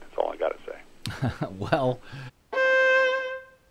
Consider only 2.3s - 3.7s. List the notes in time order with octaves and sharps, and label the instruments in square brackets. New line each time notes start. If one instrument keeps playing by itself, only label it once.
[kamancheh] C5